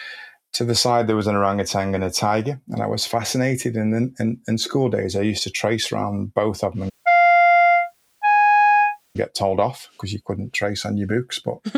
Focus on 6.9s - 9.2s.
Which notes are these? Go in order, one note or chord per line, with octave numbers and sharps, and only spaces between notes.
F5
G#5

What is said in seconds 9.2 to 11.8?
get told off because you couldn't trace on your books, but